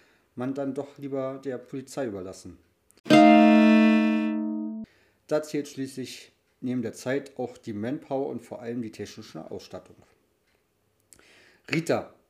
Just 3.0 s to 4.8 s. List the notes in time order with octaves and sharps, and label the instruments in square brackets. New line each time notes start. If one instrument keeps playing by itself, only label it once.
[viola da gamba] A3 [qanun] D#4 F5